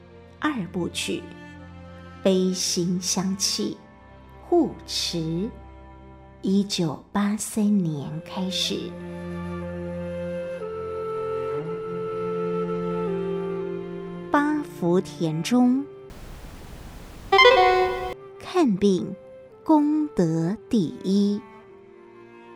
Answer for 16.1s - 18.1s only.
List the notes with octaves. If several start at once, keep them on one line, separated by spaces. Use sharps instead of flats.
G4
C6
B4
C5
F#4